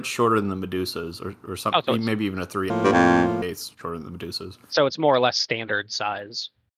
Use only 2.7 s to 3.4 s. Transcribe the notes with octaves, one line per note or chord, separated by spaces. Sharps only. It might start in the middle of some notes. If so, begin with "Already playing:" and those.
Already playing: A2 F3 A#3 F4
G2
F2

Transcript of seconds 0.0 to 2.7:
shorter than the Medusas, or or something, Oh, it's- maybe even a three